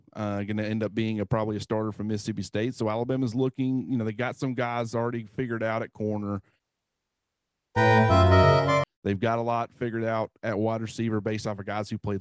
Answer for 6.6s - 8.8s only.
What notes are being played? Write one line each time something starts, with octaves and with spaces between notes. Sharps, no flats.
A2 B4 G5 A#5
F#2 F4 E5
A#4 D#5 E5
C#3
D5 C6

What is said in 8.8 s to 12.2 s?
They've got a lot figured out at wide receiver based off of guys who played